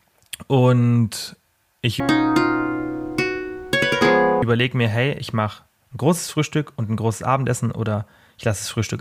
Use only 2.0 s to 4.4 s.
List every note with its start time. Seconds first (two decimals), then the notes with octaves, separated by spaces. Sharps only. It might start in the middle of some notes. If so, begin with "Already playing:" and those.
Already playing: B2 C#4 F4
2.09 D#4
2.36 F4
3.18 F#4
3.73 C#5
3.82 B4
3.92 A#4
4.01 F3 G#3 B3 G#4